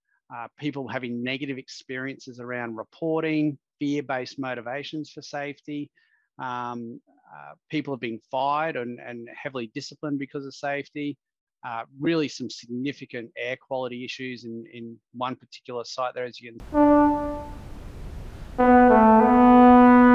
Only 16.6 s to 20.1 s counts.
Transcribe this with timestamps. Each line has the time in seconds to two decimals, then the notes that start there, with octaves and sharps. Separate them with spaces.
16.74 D4
18.59 B3
18.90 A3
19.20 B3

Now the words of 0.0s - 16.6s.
Uh, people having negative experiences around reporting, fear-based motivations for safety. Um, uh, people have been fired and, and, heavily disciplined because of safety. Really some significant air quality issues in, in one particular site there, as you can